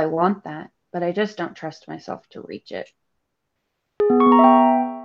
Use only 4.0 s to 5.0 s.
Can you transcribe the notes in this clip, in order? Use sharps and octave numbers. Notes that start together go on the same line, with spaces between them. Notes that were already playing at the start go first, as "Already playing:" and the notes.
Already playing: G#4
B3
C#6
B3
A#5
E5
B3 G5